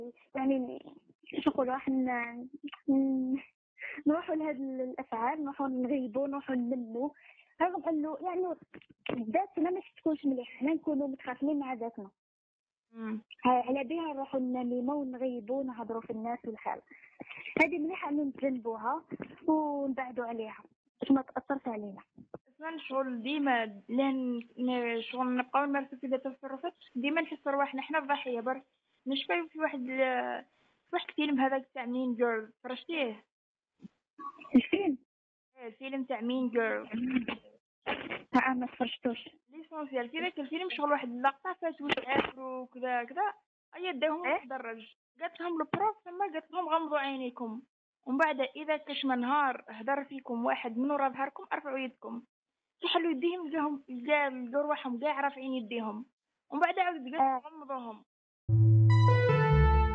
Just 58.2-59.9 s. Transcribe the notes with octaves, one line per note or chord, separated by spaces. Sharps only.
A2
B5
B4
D3 A4
C#2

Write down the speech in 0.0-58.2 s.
يعني شو نقول راح نروحوا لهاد الأفعال نروحوا نغيبوا نروحوا ننموا رغم إنه يعني ذاتنا ماشي تكونش مليحة حنا نكونوا متخاصمين مع ذاتنا. على بها نروحوا ننموا ونغيبوا ونهضروا في الناس والحال هذه مليحة إنه نتجنبوها ونبعدوا عليها باش ما تأثرش علينا. أصلا شغل ديما لأن شغل نبقاو نمارسو في ذات التصرفات ديما نحسو رواحنا حنا الضحيه برك. نشفاو في واحد في واحد الفيلم هذاك تاع Mean Girls تفرجتيه؟ الفيلم. إيه، الفيلم تاع Mean Girls ها ما تفرجتوش l'essentiel في ذاك الفيلم شغل واحد اللقطة فاتوا يعافروا وكذا كذا. هيا داوهم إيه؟ المدرج قالت لهم ال prof ثم قالت لهم غمضوا عينيكم. ومن بعد إذا كاش من نهار هدر فيكم واحد من ورا ظهركم أرفعوا يدكم. كيحلوا يديهم لقاهم لقا لقاو رواحهم كاع رافعين يديهم. ومن بعد عاود قالت. لهم غمضوهم.